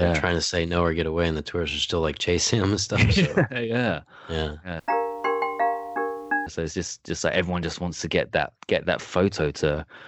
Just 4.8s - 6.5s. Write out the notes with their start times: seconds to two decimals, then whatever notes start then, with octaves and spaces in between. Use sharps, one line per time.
4.88 D4 G4 A#4 F5 A#5
5.24 D4 G4 A#4 G5 C6
5.42 G5 C6
5.59 D4 G4 A#4 F5 A#5
5.96 D4 G4 A#4
6.31 D4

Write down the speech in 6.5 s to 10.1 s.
So it's just just like everyone just wants to get that get that photo to